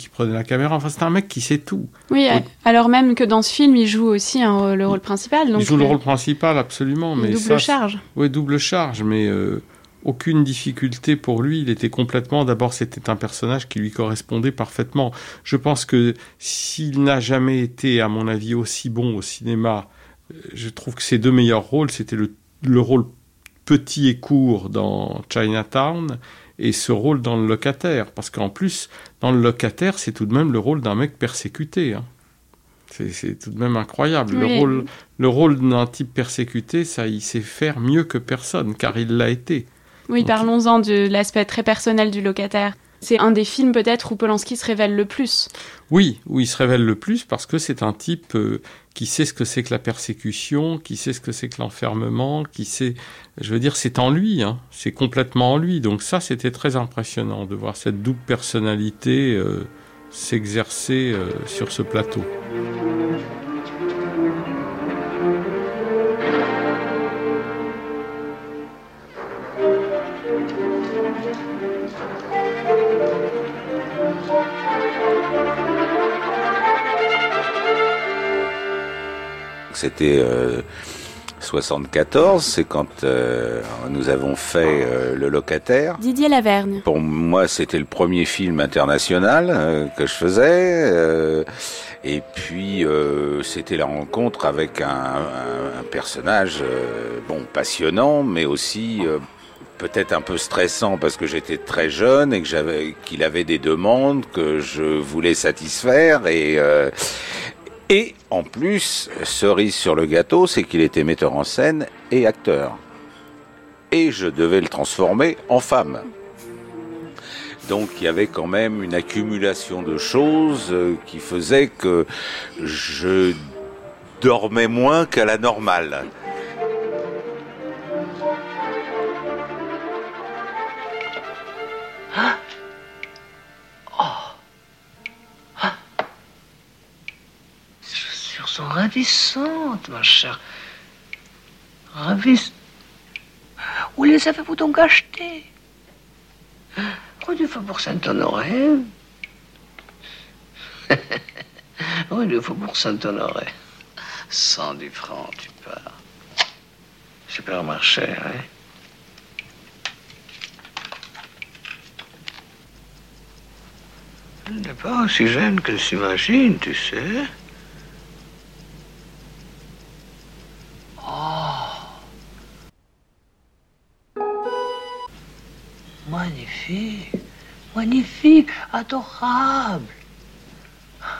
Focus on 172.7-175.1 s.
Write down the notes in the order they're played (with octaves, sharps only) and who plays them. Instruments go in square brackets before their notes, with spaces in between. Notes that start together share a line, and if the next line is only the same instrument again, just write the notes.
[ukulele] G#4 G#5
[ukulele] B4 [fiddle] B5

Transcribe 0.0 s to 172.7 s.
qui prenait la caméra. Enfin, c'est un mec qui sait tout. Oui, oui, alors même que dans ce film, il joue aussi un, le rôle principal. Donc il joue le rôle principal, absolument. Mais double ça, charge. Oui, double charge, mais aucune difficulté pour lui. Il était complètement. D'abord, c'était un personnage qui lui correspondait parfaitement. Je pense que s'il n'a jamais été, à mon avis, aussi bon au cinéma, je trouve que ses deux meilleurs rôles, c'était le, le, rôle petit et court dans Chinatown et ce rôle dans le locataire. Parce qu'en plus, dans le locataire, c'est tout de même le rôle d'un mec persécuté. Hein. C'est tout de même incroyable. Oui. Le rôle, le rôle d'un type persécuté, ça, il sait faire mieux que personne, car il l'a été. Oui, parlons-en de l'aspect très personnel du locataire. C'est un des films peut-être où Polanski se révèle le plus. Oui, où il se révèle le plus parce que c'est un type euh, qui sait ce que c'est que la persécution, qui sait ce que c'est que l'enfermement, qui sait, je veux dire, c'est en lui, hein, c'est complètement en lui. Donc ça, c'était très impressionnant de voir cette double personnalité euh, s'exercer euh, sur ce plateau. C'était euh, 74, c'est quand euh, nous avons fait euh, Le Locataire. Didier Lavergne. Pour moi, c'était le premier film international euh, que je faisais. et puis, c'était la rencontre avec un, un, un personnage, bon, passionnant, mais aussi peut-être un peu stressant parce que j'étais très jeune et que j'avais qu'il avait des demandes que je voulais satisfaire et euh, et en plus cerise sur le gâteau c'est qu'il était metteur en scène et acteur. Et je devais le transformer en femme. Donc il y avait quand même une accumulation de choses qui faisait que je dormais moins qu'à la normale sont ravissantes, ma chère. Ravissantes. Où les avez-vous donc achetées? Rue du Faubourg Saint-Honoré. Rue du Faubourg Saint-Honoré. 110 francs, tu pars. Supermarché, hein Elle n'est pas aussi jeune qu'elle s'imagine, tu sais. Oh